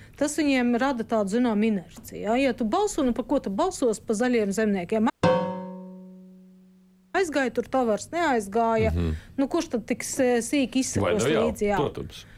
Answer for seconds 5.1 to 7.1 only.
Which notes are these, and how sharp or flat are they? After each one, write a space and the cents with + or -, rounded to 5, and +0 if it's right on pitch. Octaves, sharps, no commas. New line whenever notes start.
F#3 +5 C5 -20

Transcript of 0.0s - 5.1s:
Tas viņiem rada tādu zināmu inerciju. Ja? ja tu balso, nu par ko tu balsos par zaļiem zemniekiem?